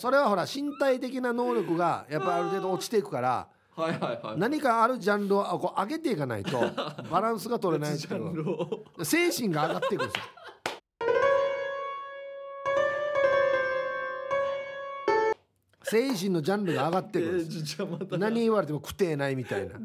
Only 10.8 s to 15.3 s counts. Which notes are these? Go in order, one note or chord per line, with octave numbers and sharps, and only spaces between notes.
A#4
B4
C5
C#5
C#5
D5
C#5
C5
C#5
C5
C#5
A4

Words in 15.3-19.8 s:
精神のジャンルが上がっていくんデジ邪魔だな。何言われても食てないみたいな。